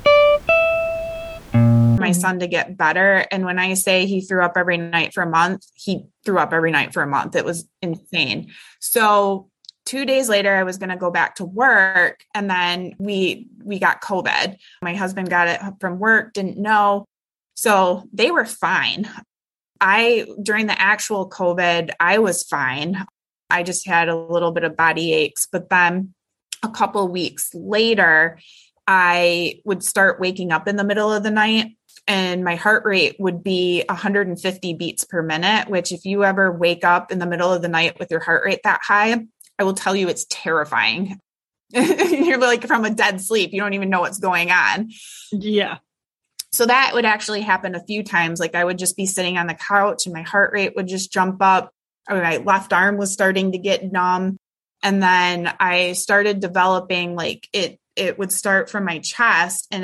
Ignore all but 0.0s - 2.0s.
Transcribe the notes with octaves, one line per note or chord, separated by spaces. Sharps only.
D5
E5
A#2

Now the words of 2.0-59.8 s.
my mm-hmm. son to get better. And when I say he threw up every night for a month, he threw up every night for a month. It was insane. So two days later i was going to go back to work and then we we got covid my husband got it from work didn't know so they were fine i during the actual covid i was fine i just had a little bit of body aches but then a couple weeks later i would start waking up in the middle of the night and my heart rate would be 150 beats per minute which if you ever wake up in the middle of the night with your heart rate that high I will tell you it's terrifying. You're like from a dead sleep. You don't even know what's going on. Yeah. So that would actually happen a few times. Like I would just be sitting on the couch and my heart rate would just jump up. My left arm was starting to get numb. And then I started developing like it it would start from my chest and